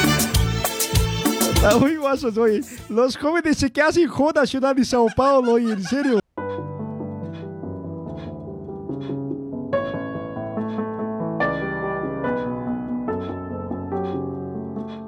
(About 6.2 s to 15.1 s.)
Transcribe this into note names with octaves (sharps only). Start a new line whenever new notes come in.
G2 B4
D3
A3
G2
E3
G3
F#2
E3
D2
D2
G3
G3
C#3
C#3
C#3
G1
A1 C#5
A1
A1
A2
A3
A3
A3
E3
C#2 D5
G3
G3
C#3
B1 B4
B2
B1
B1
F#2 A4
F#2
F#1
F#2
F#3 G4
C#3
F#3
A3
A3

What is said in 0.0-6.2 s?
Está muy guasos, oye. Los jóvenes se que hacen joda ciudad de Sao Paulo, oye, en serio.